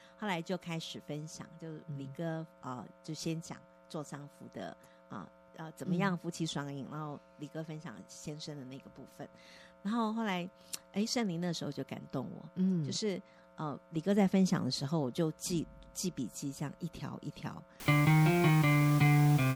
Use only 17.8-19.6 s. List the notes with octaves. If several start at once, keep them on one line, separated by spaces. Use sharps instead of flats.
D3
D#3
F3
D#3
D3
D3
C3